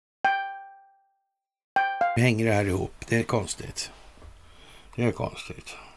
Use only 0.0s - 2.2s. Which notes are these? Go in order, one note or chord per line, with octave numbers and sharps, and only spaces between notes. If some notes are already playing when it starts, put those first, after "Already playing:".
G5
G5
F5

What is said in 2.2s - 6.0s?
hänger det här ihop? Det är konstigt. Det är konstigt.